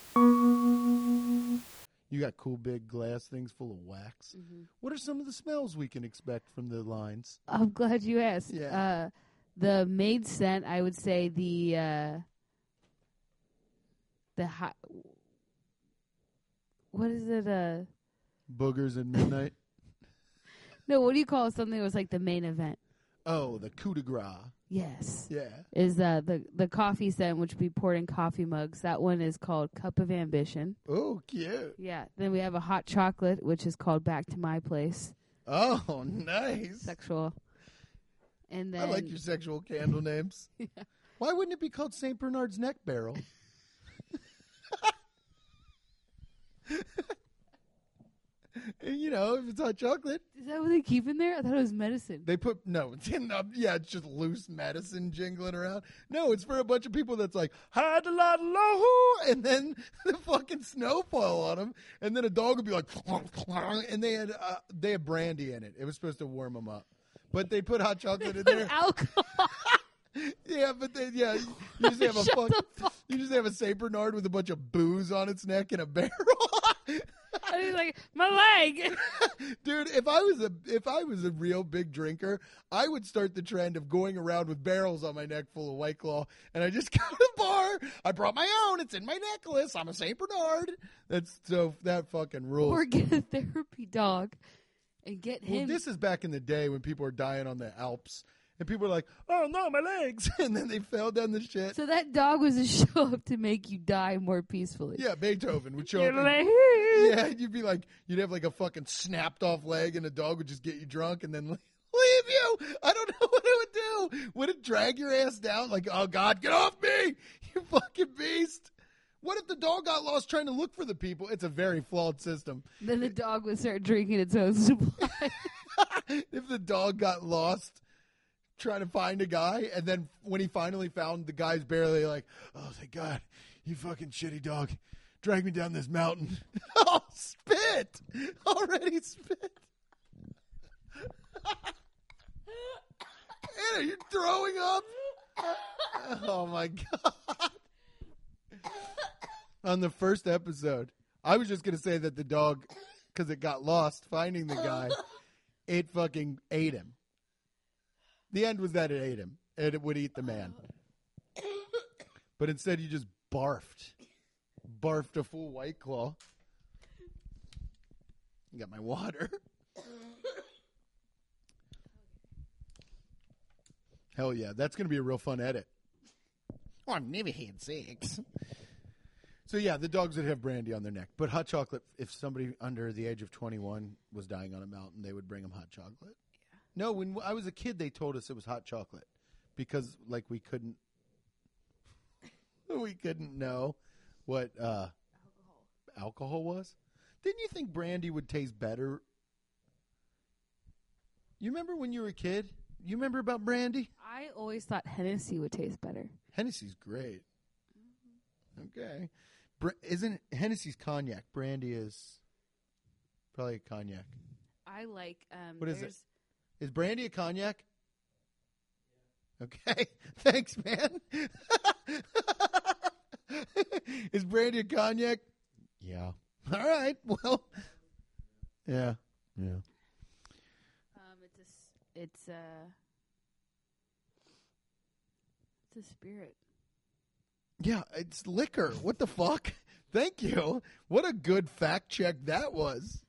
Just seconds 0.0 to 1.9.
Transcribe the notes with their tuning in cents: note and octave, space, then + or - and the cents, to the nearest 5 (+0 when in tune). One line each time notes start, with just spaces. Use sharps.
B3 -40 C#6 +20